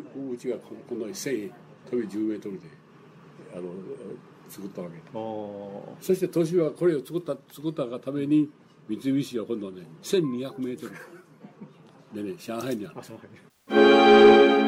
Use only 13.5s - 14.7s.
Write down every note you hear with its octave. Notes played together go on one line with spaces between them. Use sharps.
A3 C#4 F4 G#4 G5